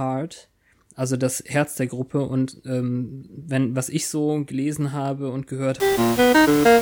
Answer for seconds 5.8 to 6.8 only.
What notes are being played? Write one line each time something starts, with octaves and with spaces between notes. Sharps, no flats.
G4
A#2
B3
D#4
D3
A#3